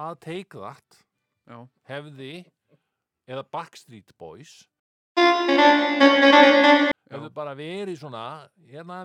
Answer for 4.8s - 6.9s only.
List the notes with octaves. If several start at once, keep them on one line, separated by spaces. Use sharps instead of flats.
F4
C#4
D4
C#4
C#4
D4
C#4
D4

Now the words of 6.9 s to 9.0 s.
hefðu bara verið svona hérna